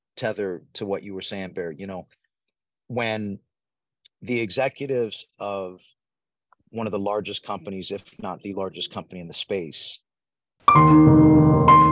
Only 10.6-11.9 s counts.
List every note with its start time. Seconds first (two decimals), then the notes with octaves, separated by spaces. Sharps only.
10.68 D6
10.75 D#2 C6
10.90 D#3
11.06 F1
11.22 D#3
11.37 D#3
11.52 D#2
11.68 C6